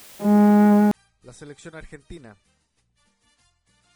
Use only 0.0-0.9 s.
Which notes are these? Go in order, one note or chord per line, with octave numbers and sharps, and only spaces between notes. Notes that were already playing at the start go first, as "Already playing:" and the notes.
G#3